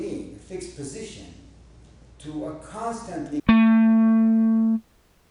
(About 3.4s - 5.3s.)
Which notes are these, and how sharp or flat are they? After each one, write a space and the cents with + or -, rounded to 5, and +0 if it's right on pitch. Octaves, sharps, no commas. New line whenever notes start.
A3 +30